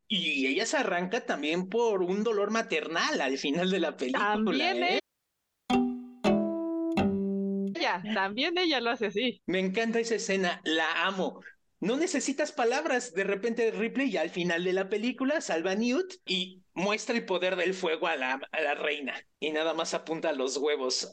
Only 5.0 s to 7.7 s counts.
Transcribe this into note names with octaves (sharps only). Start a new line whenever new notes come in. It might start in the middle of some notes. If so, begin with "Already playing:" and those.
B3 G4
G#3 D4 E4 F#4
C2 G2 G3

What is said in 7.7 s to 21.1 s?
ella, también ella lo hace así. Me encanta esa escena, la amo. No necesitas palabras. De repente Ripley ya al final de la película salva a Newt y muestra el poder del fuego a la, a la reina. Y nada más apunta a los huevos.